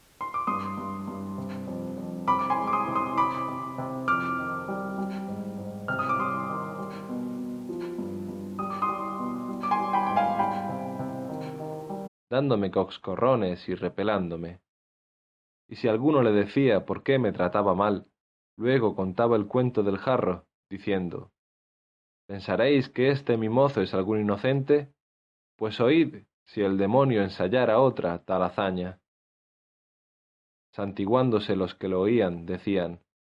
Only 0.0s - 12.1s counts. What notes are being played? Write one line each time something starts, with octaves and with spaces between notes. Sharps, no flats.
C6
D6
G2 C6 D#6
G2
G2
C3
F2
F2
C3 B5 D6
D6
G#5 C6
G#3
D6
C6 D#6
C3
C6 D#6
C3 B5 D6
C3
C3
F2 D6 F6
D#3
G3
G3
G#2
G#2
C3 F6
D#6
D6
G3 C6 D#6
D#3
G3
B2
B2
F3
G2
G2
G3 D#6
D6
C6 D#6
G3
B2
G3
D6
G#5 C6
G3
G5 B5
G#2 G5
F5 G#5
G3 G5 B5
C3
C3
D#3
D#3
G3